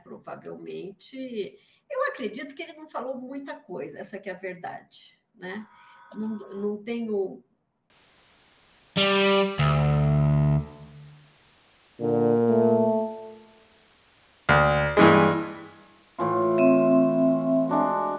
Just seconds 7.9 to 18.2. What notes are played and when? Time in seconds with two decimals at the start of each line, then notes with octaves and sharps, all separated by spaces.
8.98 G3
9.59 D2
12.01 A#2 D3
12.48 A3
14.49 D2
14.97 G2 E3 G#3
16.19 A2 E3 F4
16.58 C4 E5
17.69 G#3 D4 F#4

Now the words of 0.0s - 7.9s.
Provavelmente. Eu acredito que ele não falou muita coisa, essa que é a verdade, né? Não, não tenho